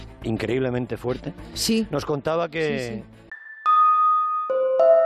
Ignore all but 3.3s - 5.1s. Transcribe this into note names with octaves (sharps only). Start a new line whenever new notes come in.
A6
D#6
C5
E5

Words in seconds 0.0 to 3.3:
increíblemente fuerte. Sí. Nos contaba que,